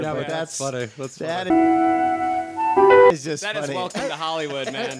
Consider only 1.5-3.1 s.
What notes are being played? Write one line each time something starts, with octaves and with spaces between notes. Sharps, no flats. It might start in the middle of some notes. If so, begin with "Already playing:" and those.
Already playing: E4 F#5
F#5
A5
G4 B5
B4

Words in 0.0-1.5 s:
Yeah, but but that's that's funny. That's funny.